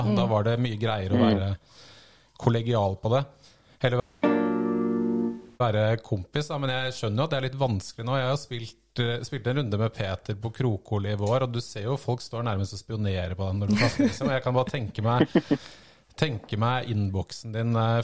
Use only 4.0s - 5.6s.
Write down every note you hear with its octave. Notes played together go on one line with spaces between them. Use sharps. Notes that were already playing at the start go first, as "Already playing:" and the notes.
A#2 F#3 A#3 D4